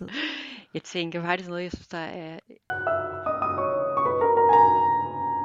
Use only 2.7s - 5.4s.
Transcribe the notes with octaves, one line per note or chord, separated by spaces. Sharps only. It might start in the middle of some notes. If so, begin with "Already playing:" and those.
Already playing: F#5 F#6
E5 E6
D#5 D#6
D#5 D#6
C#5 C#6
C#6
B4 B5
A#4 A#5
A#4 A#5
G#5
A#4 A#5